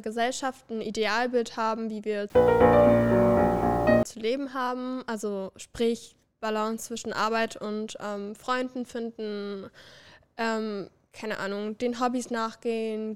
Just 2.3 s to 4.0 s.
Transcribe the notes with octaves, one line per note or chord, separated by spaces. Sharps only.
A#1 B4
A#4
A#1 B4
D5
A#2
F#3
A#1
A#1
A#2 D#5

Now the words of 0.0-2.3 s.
Gesellschaft ein Idealbild haben, wie wir